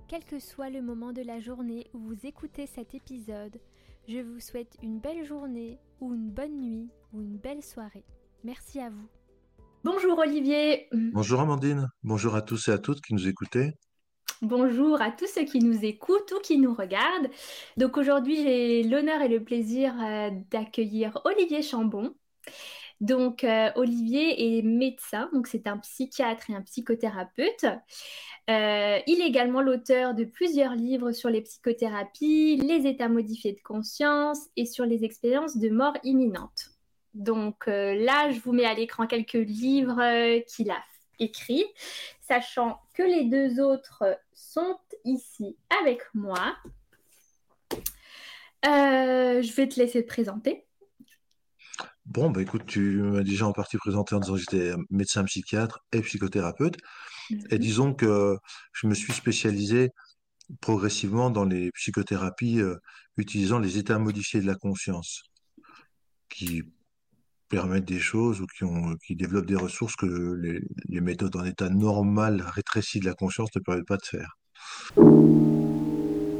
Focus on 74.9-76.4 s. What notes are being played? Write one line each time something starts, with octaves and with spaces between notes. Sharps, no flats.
D#3 A#3 D4 F4 G#4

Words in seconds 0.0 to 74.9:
Quel que soit le moment de la journée où vous écoutez cet épisode, je vous souhaite une belle journée ou une bonne nuit ou une belle soirée. Merci à vous. Bonjour Olivier. Bonjour Amandine. Bonjour à tous et à toutes qui nous écoutez. Bonjour à tous ceux qui nous écoutent ou qui nous regardent. Donc aujourd'hui, j'ai l'honneur et le plaisir euh, d'accueillir Olivier Chambon. Donc, euh, Olivier est médecin, donc c'est un psychiatre et un psychothérapeute. Euh, il est également l'auteur de plusieurs livres sur les psychothérapies, les états modifiés de conscience et sur les expériences de mort imminente. Donc euh, là, je vous mets à l'écran quelques livres qu'il a écrits, sachant que les deux autres sont ici avec moi. je vais te laisser te présenter. Bon, bah écoute, tu m'as déjà en partie présenté en disant que j'étais médecin psychiatre et psychothérapeute. Et mhm. disons que je me suis spécialisé progressivement dans les psychothérapies euh, utilisant les états modifiés de la conscience, qui permettent des choses ou qui, ont, qui développent des ressources que les, les méthodes en état normal rétréci de la conscience ne permettent pas de faire.